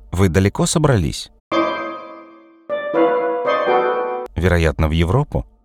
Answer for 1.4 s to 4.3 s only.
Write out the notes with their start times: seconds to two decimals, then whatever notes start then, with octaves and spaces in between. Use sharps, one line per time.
1.52 E4 C5 C#5 D#5 C6 D6
2.70 D5
2.94 E4 B4 C#5 F5
3.45 C5 D5 D#5 C6 C#6
3.66 F#4 A4 B4 G5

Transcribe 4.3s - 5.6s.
Вероятно, в Европу?»